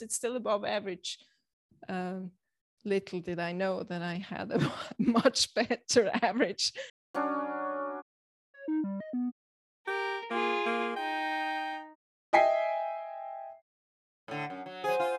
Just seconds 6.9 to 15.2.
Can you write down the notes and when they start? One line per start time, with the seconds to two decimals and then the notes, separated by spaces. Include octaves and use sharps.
7.14 F#3 C#4 D4
8.54 C#5
8.68 D#4
8.84 G3
9.00 D#5
9.13 B3
9.87 G4 A#4
10.31 A#3 F4 G#4
10.66 A#3
10.96 D#4 G5
12.33 D#5 E5 G5 G#5 B6 C7
14.28 A2 D3
14.50 F#2
14.66 F#3
14.84 F#3 G#4 C5 G#5
15.00 F4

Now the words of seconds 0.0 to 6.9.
it's still above average. Um, little did I know that I had a much better average